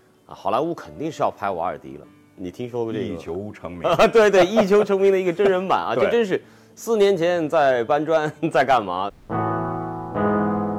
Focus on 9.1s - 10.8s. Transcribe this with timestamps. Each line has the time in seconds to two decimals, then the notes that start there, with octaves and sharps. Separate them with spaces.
9.30 A2 E3 B3 F#4
10.15 G#2 E3 G#3 B3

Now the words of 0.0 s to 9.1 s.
啊，好莱坞肯定是要拍瓦尔迪了。你听说过这个？一球成名。啊，对对，一球成名的一个真人版啊， 这真是四年前在搬砖， 在干嘛？